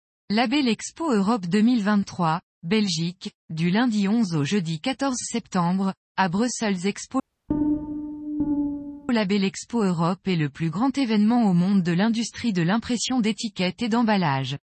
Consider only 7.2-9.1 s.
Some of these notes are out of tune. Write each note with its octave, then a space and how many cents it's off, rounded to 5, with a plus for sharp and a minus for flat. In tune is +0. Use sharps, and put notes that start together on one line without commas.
D4 +30
D4 -35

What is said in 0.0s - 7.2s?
Label Expo Europe 2023, Belgique, du lundi 11 au jeudi 14 septembre, à Bruxelles Expo